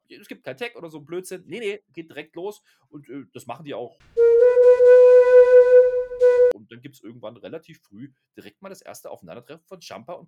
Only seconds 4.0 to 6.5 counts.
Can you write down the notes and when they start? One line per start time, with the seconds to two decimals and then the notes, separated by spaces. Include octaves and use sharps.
4.17 A#4
4.39 B4
4.62 B4
4.85 B4
6.20 B4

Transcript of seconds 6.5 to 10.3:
Und dann gibt es irgendwann relativ früh direkt mal das erste Aufeinandertreffen von Jumper und